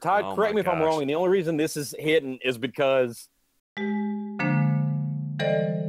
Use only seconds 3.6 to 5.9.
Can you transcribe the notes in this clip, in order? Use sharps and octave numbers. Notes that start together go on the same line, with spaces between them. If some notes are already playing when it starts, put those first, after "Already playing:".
G#3 G4
D3 F3 G#3 A#3 D4 C5
E3 G3 A4 C5 D5 D#5